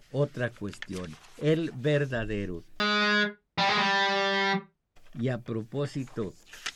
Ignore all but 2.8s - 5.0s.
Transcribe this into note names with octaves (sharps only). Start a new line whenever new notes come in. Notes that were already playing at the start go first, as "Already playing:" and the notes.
Already playing: G#3
G3
G#3
G3